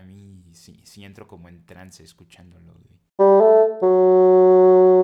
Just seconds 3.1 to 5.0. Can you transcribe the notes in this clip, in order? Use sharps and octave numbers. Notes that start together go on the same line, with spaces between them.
G3
A3
F#3